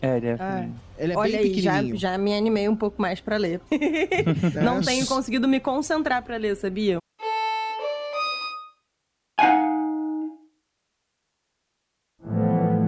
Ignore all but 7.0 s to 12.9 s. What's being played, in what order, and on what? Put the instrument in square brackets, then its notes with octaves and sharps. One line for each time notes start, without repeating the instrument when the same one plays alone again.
[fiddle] A4
D5
D#6
[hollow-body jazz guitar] D#4 F5 F#5 G#5
[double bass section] A2 E3 F3 G3 A3 B3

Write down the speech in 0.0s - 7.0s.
É, ele é. Ah. Ele é Olha bem aí, já, já me animei um pouco mais pra ler. Não tenho conseguido me concentrar pra ler, sabia?